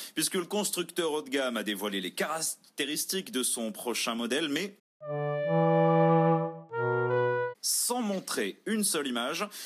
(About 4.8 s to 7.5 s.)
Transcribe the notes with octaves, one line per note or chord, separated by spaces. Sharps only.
D3 D5
E3
B2 A#4
B4